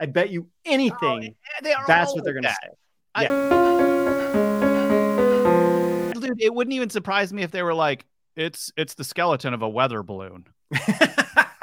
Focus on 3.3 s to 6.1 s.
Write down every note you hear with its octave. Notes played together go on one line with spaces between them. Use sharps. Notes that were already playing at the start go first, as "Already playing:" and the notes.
Already playing: C#4
F4
C#4
C#4
G#3
C#4
G#3
B3
F3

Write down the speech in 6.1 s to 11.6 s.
dude, it wouldn't even surprise me if they were like, "It's it's the skeleton of a weather balloon."